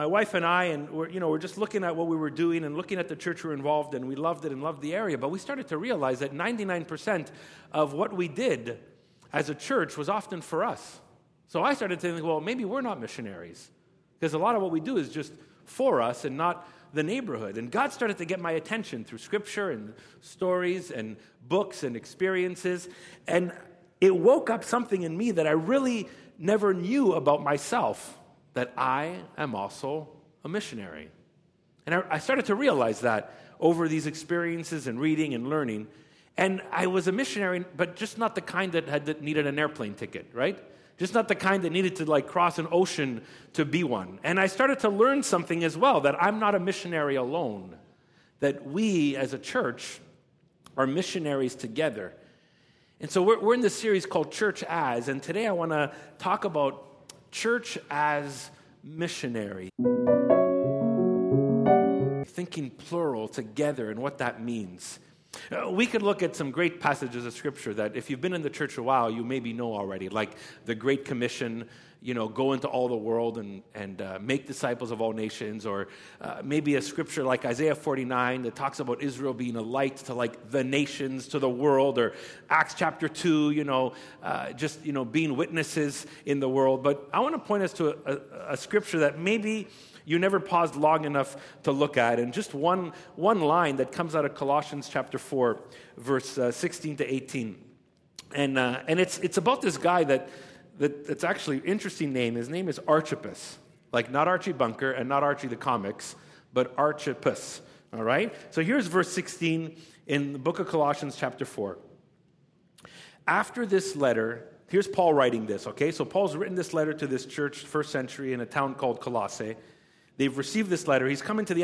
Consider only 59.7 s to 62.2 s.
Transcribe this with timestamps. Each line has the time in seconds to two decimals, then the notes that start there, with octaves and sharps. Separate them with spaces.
59.79 B2
59.84 B4
59.96 B2
60.07 B4 D5
60.13 C#4
60.29 F#3 C#5 E5
60.47 C#4
60.63 C#3
60.81 A#3
60.97 F#3
61.15 C#4
61.31 C#3
61.49 A#3
61.66 G3 D5 F#5
61.82 C#4
62.00 C#3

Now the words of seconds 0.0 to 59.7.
wife and I, and we're, you know, we're just looking at what we were doing and looking at the church we are involved in. We loved it and loved the area, but we started to realize that 99% of what we did as a church was often for us. So I started to think, well, maybe we're not missionaries because a lot of what we do is just for us and not the neighborhood. And God started to get my attention through scripture and stories and books and experiences. And it woke up something in me that I really never knew about myself that I am also a missionary. And I, I started to realize that over these experiences and reading and learning. And I was a missionary, but just not the kind that had that needed an airplane ticket, right? Just not the kind that needed to like cross an ocean to be one. And I started to learn something as well that I'm not a missionary alone. That we as a church are missionaries together. And so we're, we're in this series called Church As, and today I want to talk about church as missionary,